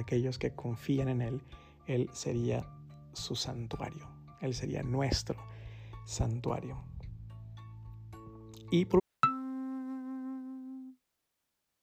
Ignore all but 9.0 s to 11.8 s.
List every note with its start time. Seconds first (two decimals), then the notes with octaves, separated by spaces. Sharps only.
9.23 C4 E6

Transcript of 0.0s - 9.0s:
aquellos que confían en Él, Él sería su santuario, Él sería nuestro santuario. Y por